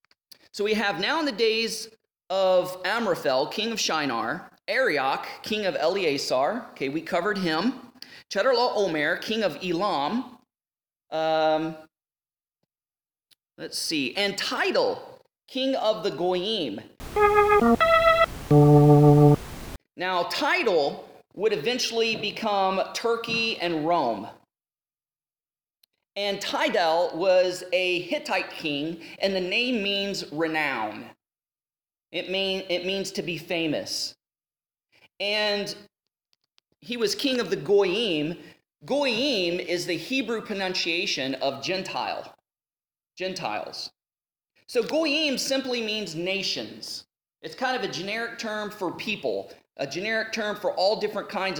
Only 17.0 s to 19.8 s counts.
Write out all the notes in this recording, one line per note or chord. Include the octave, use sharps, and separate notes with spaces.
G#4
A#3
E5
D3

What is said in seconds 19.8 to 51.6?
Now, Tidal would eventually become Turkey and Rome. And Tidal was a Hittite king, and the name means renown. It, mean, it means to be famous. And he was king of the Goyim. Goyim is the Hebrew pronunciation of Gentile, Gentiles. So Goyim simply means nations. It's kind of a generic term for people a generic term for all different kinds